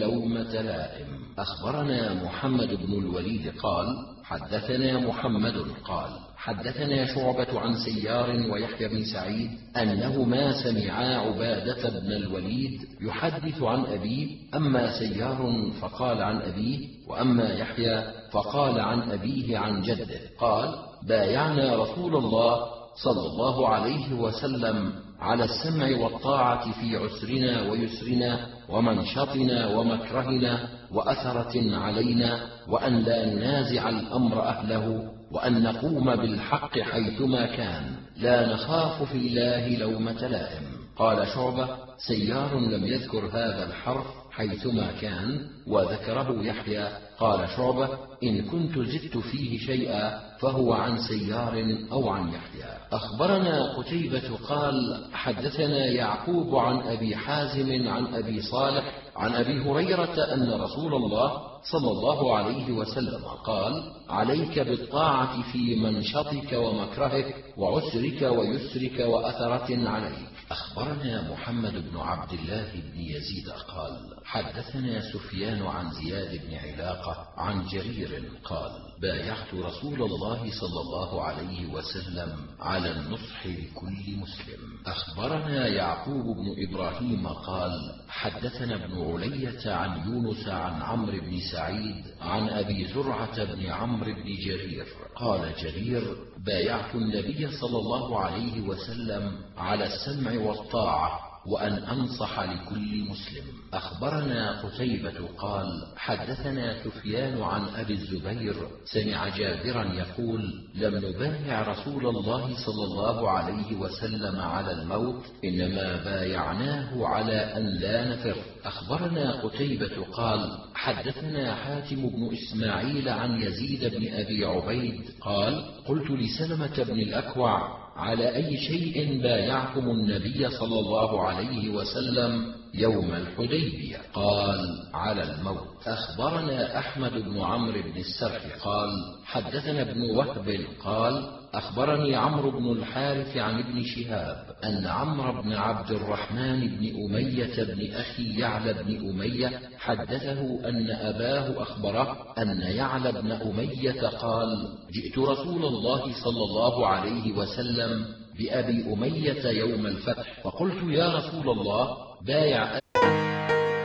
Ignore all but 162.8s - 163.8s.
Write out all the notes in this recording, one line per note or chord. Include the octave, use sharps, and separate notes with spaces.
B4
G#2 D#3 A#4
A#4